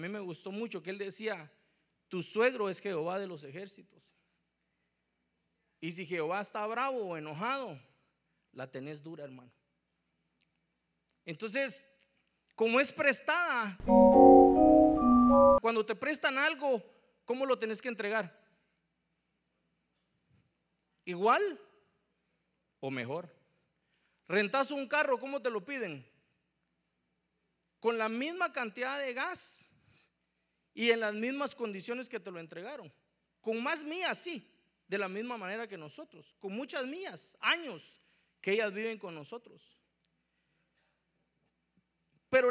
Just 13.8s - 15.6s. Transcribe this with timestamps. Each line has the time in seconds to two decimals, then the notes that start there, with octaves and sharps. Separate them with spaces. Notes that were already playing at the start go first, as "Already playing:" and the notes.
13.87 G#3 B3 B4 C#5 F#5 A#5
14.12 C#4 F#4 A#4 C5 F#5 G5
14.55 D#4 D#5 F#5
14.97 B3 D6
15.29 C#5 G#5 B5 D6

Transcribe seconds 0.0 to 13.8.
mí me gustó mucho, que él decía, tu suegro es Jehová de los ejércitos. Y si Jehová está bravo o enojado, la tenés dura, hermano. Entonces, como es prestada,